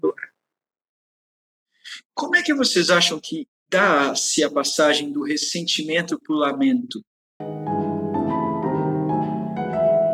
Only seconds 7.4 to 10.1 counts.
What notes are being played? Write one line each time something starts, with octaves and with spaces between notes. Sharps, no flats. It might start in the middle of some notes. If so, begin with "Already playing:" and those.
Already playing: D#3 G#3 B3 D#4 G#4 F#5
G2 E3 G#3 G#5
F2 C#3 E3 A3 A5
B5
C3 D#3 G3 C4 A#5
F#3 A3 C4 G#5
E3 G#3 B3 E4 F#5
E5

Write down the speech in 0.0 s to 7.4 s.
dor. Como é que vocês acham que dá-se a passagem do ressentimento para o lamento?